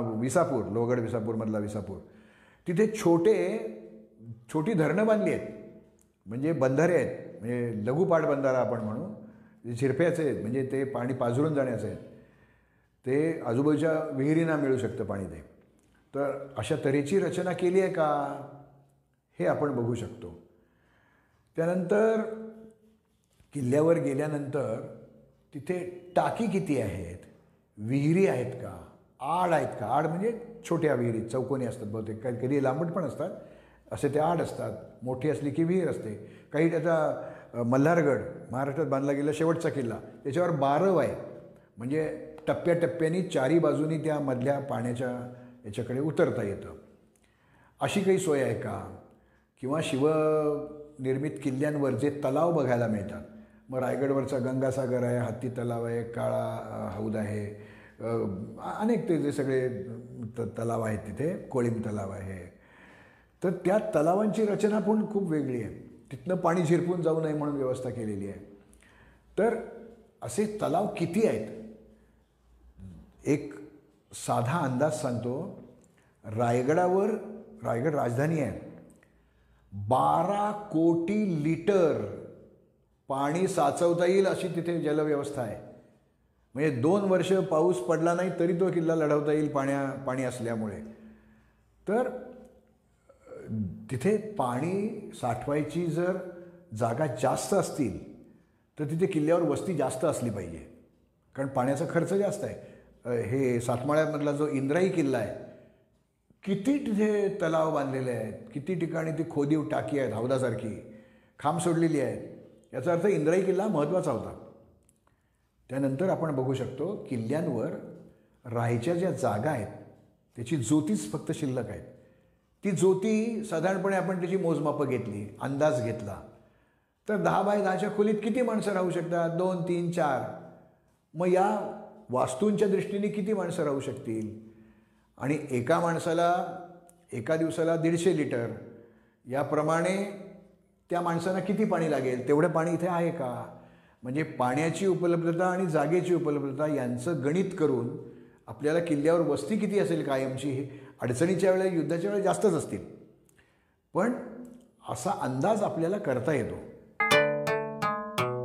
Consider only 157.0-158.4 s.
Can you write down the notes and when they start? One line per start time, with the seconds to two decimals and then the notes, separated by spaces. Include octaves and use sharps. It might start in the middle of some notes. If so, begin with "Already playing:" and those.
Already playing: A3 G#4
157.11 D3 B4 D5
157.47 A3
157.82 G#3
158.18 B2